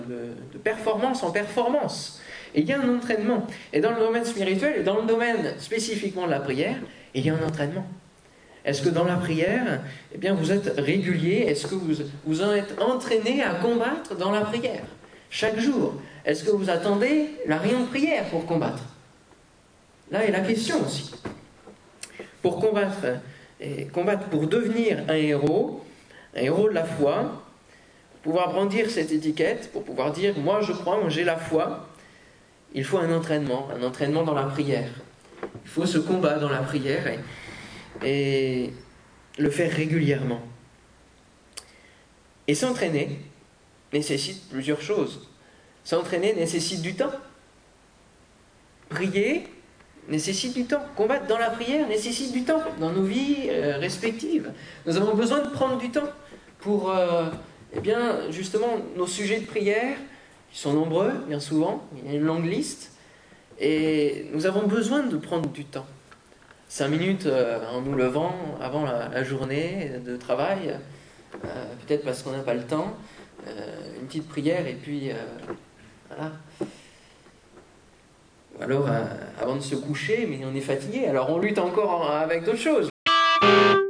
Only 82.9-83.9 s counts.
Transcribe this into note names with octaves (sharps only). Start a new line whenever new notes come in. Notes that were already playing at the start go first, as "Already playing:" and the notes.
E4 D6
A#2 F3 G#3 G4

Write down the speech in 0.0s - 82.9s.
performance en performance. Il y a un entraînement. Et dans le domaine spirituel, et dans le domaine spécifiquement de la prière, il y a un entraînement. Est-ce que dans la prière, eh bien, vous êtes régulier? Est-ce que vous, vous en êtes entraîné à combattre dans la prière? Chaque jour Est-ce que vous attendez la réunion de prière pour combattre? Là est la question aussi. Pour combattre, et combattre pour devenir un héros, un héros de la foi, pouvoir brandir cette étiquette, pour pouvoir dire moi je crois, moi j'ai la foi, il faut un entraînement, un entraînement dans la prière. Il faut ce combat dans la prière et, le faire régulièrement. Et s'entraîner nécessite plusieurs choses. S'entraîner nécessite du temps. Prier nécessite du temps. Combattre dans la prière nécessite du temps dans nos vies euh, respectives. Nous avons besoin de prendre du temps pour, euh, eh bien, justement, nos sujets de prière qui sont nombreux, bien souvent, il y a une longue liste, et nous avons besoin de prendre du temps. Cinq minutes euh, en nous levant avant la, journée de travail, peut-être parce qu'on n'a pas le temps, une petite prière et puis voilà. Alors avant de se coucher, mais on est fatigué, alors on lutte encore avec d'autres choses,